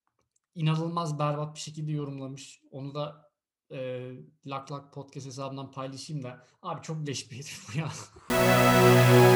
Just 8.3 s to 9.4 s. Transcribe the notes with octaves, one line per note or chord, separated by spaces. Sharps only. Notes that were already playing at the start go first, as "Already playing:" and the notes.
Already playing: B2 F#3 B3 E5
G#5